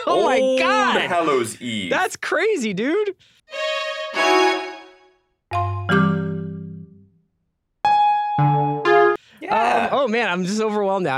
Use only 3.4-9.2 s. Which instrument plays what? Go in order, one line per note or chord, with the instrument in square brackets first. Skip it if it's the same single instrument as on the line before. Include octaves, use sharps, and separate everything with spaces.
[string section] C#5 D#5
D#4 E4 F#4 C#5 G#5 G#6
[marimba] G2 F5 C6
E3 G3 C4 G4 D6 G6
[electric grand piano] G#5
[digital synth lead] D3
[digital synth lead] F4 [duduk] G#4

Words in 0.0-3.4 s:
Oh my Old God. Hallows Eve. That's crazy, dude.